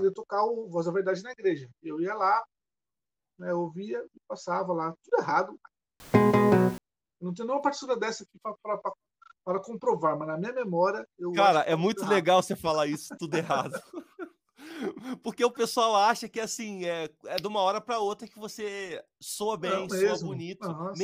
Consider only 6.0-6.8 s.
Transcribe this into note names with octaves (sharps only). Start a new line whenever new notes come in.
B2 G#3
B2 G#3
B2 F#3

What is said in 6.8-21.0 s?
Eu não tenho nenhuma partitura dessa aqui para comprovar, mas na minha memória. Eu Cara, é muito legal você falar isso tudo errado. Porque o pessoal acha que assim é, é de uma hora para outra que você soa bem, soa bonito, Nossa.